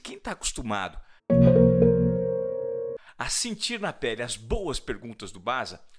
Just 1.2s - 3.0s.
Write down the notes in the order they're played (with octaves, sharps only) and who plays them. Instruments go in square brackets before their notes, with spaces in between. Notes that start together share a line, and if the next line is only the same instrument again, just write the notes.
[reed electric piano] C#2 C3 F3 A#3 [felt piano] C#5
[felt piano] C5
A#4
A#4